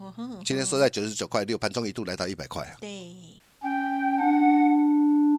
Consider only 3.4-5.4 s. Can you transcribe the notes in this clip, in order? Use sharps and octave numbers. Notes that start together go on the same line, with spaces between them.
C#4 G5
D4 F#5